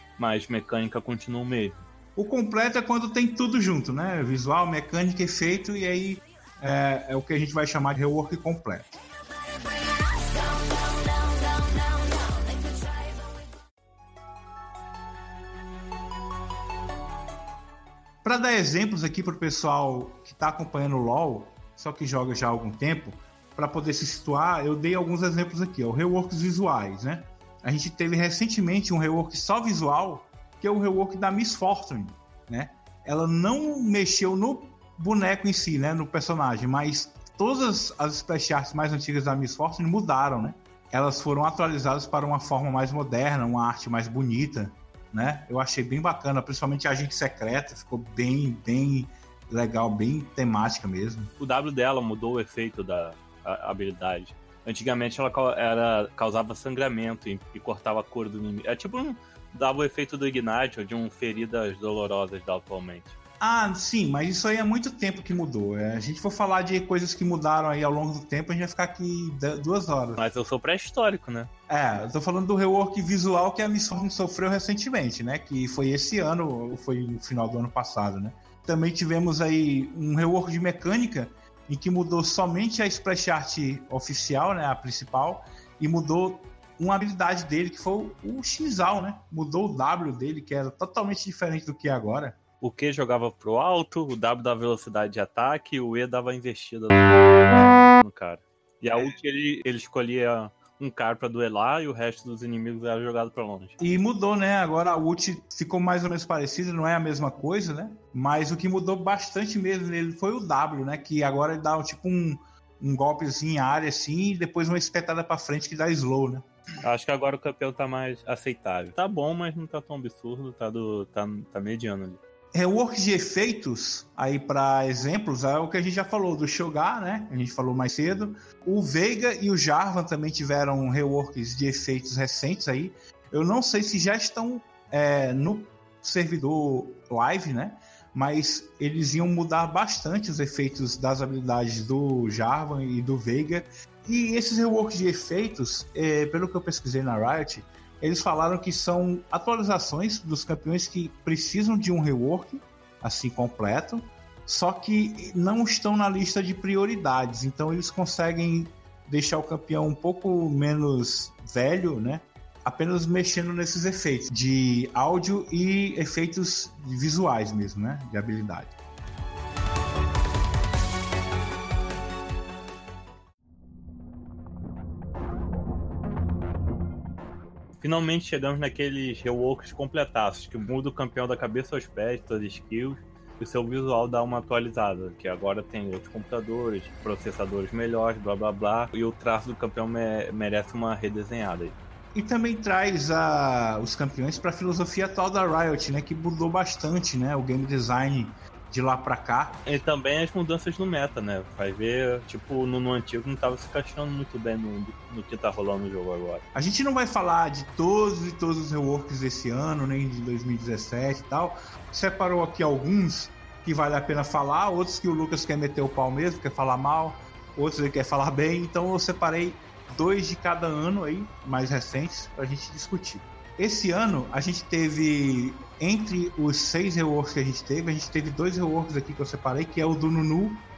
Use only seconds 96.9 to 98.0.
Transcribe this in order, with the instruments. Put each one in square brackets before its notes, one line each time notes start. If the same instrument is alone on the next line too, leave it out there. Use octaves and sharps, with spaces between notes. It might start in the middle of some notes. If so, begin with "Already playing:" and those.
Already playing: [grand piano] G2
[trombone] G3
B3